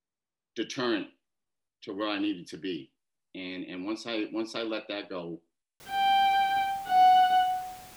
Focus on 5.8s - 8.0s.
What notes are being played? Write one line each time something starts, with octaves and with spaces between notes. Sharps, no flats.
G5
F#5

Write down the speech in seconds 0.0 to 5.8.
deterrent to where I needed to be. And and once I once I let that go,